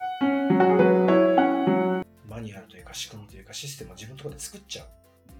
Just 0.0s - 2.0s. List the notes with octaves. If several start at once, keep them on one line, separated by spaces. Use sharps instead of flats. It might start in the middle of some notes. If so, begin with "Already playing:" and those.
Already playing: F#5
C#4
F#3
F#4
G#4
F#3 B4
E4 C#5
C#4 F#5
F#3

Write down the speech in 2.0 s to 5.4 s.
マニュアルというか仕組みというかシステムを自分のところで作っちゃう。